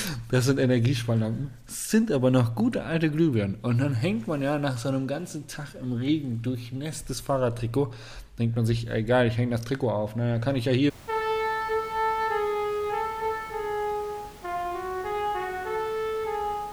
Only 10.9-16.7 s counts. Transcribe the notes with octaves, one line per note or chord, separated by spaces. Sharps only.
A4
A4
G#4
A4
A4
G#4
F4
F#4
G#4
F#4
A4
G#4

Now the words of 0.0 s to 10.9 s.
das sind Energiesparlampen, sind aber noch gute alte Glühbirnen. Und dann hängt man ja nach so einem ganzen Tag im Regen durchnässtes Fahrradtrikot, denkt man sich, ey geil, ich hänge das Trikot auf, naja, kann ich ja hier